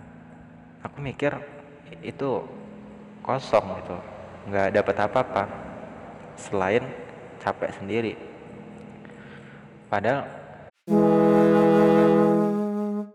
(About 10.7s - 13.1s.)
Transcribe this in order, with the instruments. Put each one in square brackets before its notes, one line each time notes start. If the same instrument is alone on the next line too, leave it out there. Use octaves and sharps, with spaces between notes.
[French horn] E3 [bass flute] G#3